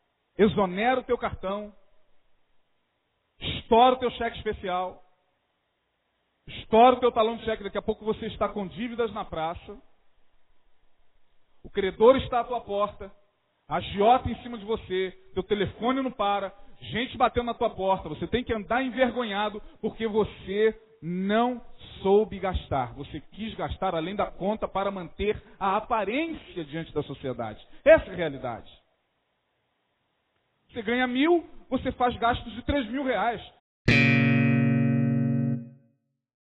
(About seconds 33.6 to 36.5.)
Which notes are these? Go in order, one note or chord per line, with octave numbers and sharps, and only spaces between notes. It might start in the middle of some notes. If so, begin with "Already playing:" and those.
A#2 C#3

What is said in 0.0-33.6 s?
exonera o teu cartão, estoura o teu cheque especial, estoura o teu talão de cheque, daqui a pouco você está com dívidas na praça, o credor está à tua porta, a agiota em cima de você, teu telefone não para, gente batendo na tua porta, você tem que andar envergonhado porque você não soube gastar. Você quis gastar além da conta para manter a aparência diante da sociedade. Essa é a realidade. Você ganha mil, você faz gastos de três mil reais.